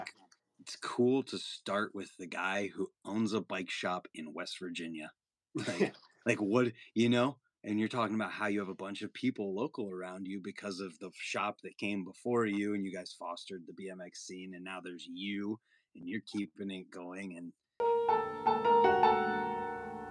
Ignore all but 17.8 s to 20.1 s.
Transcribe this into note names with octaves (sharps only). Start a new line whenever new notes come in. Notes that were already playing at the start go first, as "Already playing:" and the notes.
Already playing: A#4 A#5
A4 A5
A4 A5
A#4 A#5
F#4 F#5
A4 A5